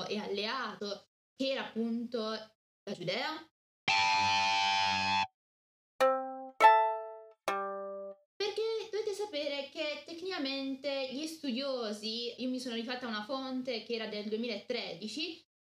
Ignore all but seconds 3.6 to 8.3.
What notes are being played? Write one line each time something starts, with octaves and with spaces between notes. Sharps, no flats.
G5 A5
C4
A4 E5 A5
G3